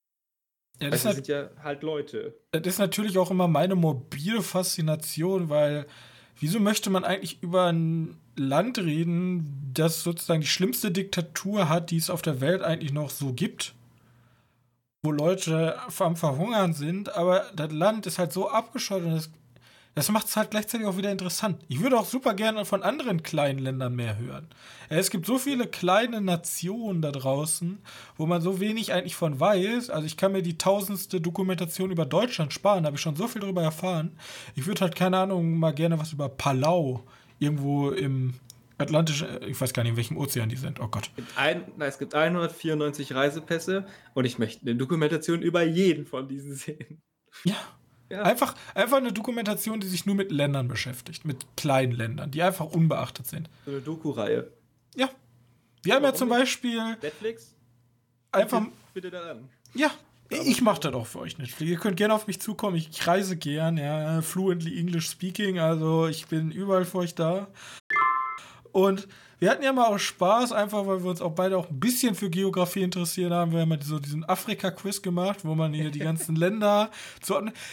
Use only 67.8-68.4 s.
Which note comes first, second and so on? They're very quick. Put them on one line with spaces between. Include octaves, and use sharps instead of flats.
A6 C7 D6 E6 C6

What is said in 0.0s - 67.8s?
Ja, das das, halt, sind ja halt Leute. das ist natürlich auch immer meine mobile Faszination, weil wieso möchte man eigentlich über ein Land reden, das sozusagen die schlimmste Diktatur hat, die es auf der Welt eigentlich noch so gibt? Wo Leute am Verhungern sind, aber das Land ist halt so abgeschottet und das, das macht es halt gleichzeitig auch wieder interessant. Ich würde auch super gerne von anderen kleinen Ländern mehr hören. Es gibt so viele kleine Nationen da draußen, wo man so wenig eigentlich von weiß. Also ich kann mir die tausendste Dokumentation über Deutschland sparen, da habe ich schon so viel darüber erfahren. Ich würde halt, keine Ahnung, mal gerne was über Palau irgendwo im Atlantischen, ich weiß gar nicht, in welchem Ozean die sind. Oh Gott. es gibt 194 Reisepässe und ich möchte eine Dokumentation über jeden von diesen sehen. Ja. Ja. Einfach, einfach eine Dokumentation, die sich nur mit Ländern beschäftigt, mit kleinen Ländern, die einfach unbeachtet sind. So eine Doku-Reihe. Ja. Wir haben ja zum? Beispiel Netflix? einfach. Bitte, dann an. Ja, ich mache das auch für euch nicht. Ihr könnt gerne auf mich zukommen. Ich reise gern, ja, fluently English speaking. Also ich bin überall für euch da.